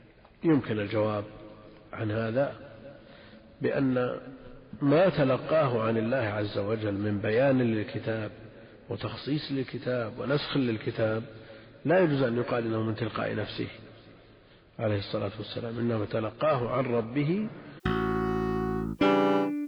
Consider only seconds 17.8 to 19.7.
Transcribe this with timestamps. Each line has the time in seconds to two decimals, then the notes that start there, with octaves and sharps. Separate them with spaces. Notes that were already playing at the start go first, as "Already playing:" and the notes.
17.85 A1 F#4
19.01 C#3 E3 G3 D4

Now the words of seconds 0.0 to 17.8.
يمكن الجواب عن هذا بأن ما تلقاه عن الله عز وجل من بيان للكتاب وتخصيص للكتاب ونسخ للكتاب لا يجوز أن يقال إنه من تلقاء نفسه عليه الصلاة والسلام إنما تلقاه عن ربه